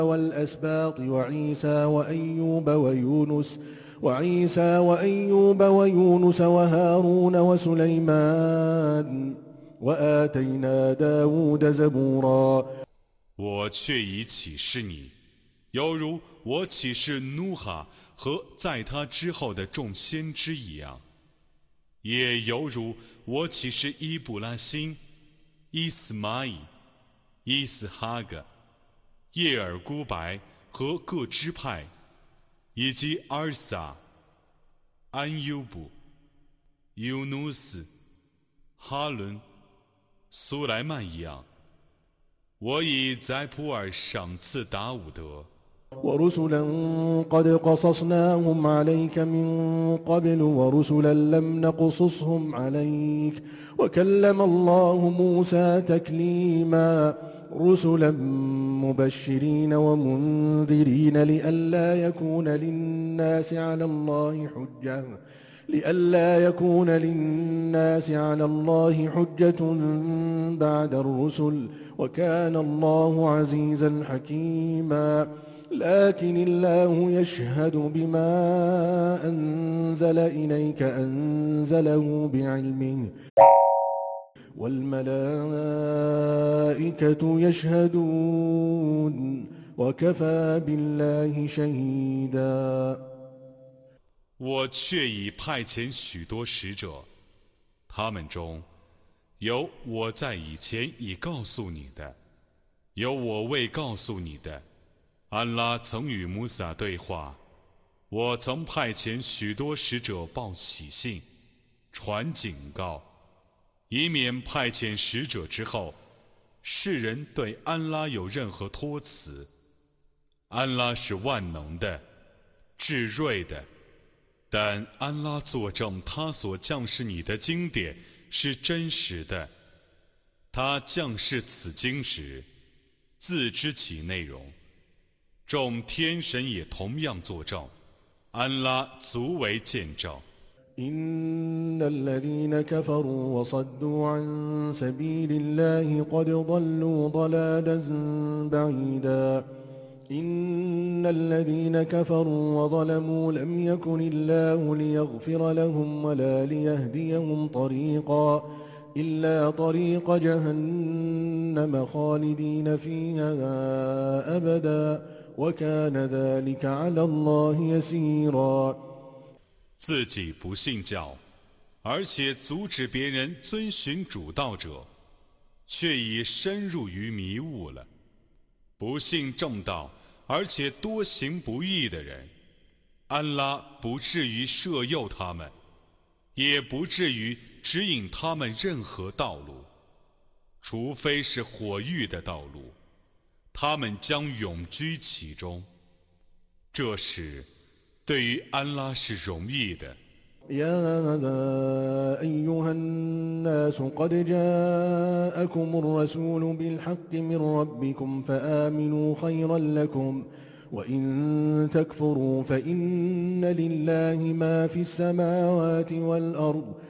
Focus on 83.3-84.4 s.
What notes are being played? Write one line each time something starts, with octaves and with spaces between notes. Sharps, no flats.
C#5 E5 F#5 G5 A#5